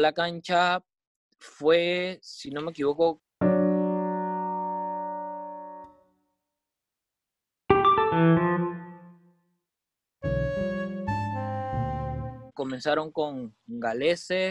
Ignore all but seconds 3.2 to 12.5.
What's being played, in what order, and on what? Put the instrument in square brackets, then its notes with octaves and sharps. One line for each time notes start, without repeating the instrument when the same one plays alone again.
[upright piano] F#3 D4
[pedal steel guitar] G4
D6
A4
E3
F3
[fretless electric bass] B1 D3 E3 [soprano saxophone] C#5
[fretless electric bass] F3 G3
[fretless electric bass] G#2 D4 [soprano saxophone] A5
[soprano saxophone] C4
[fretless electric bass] D2 A#2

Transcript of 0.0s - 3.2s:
la cancha fue, si no me equivoco,